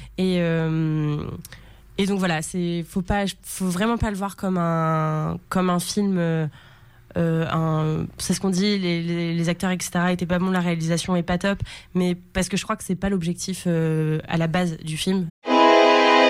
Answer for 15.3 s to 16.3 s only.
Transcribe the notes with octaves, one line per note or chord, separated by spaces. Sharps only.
C4 E4 G#4 B4 D#5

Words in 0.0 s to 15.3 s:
Et... et donc voilà, c'est faut pas, faut vraiment pas le voir comme un comme un film. Euh, c'est ce qu'on dit, les, les, les acteurs etc étaient pas bons, la réalisation est pas top, mais parce que je crois que c'est pas l'objectif euh, à la base du film.